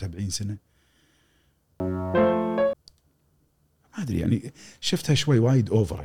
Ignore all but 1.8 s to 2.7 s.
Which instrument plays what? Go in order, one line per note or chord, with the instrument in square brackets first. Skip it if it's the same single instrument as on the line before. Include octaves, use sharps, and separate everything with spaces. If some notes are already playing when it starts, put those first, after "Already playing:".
Already playing: [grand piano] F#2
F3 A3 C5
C#5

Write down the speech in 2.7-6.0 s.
ما أدري يعني شفتها شوي وايد over